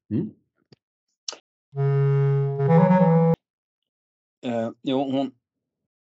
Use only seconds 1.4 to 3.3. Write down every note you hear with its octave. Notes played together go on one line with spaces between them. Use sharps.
C#3
C#3
E3
F#3
F#3
E3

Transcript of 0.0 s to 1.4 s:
Mm.